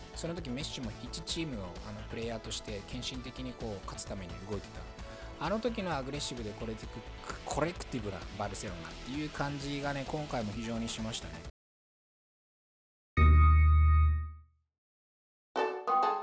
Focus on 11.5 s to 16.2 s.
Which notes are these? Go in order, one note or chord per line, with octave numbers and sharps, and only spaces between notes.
D#2 B2 D#6 A#6 C#7
F#4 A4 D5
B3 G5 C6 D#6
G#3 G#4 A4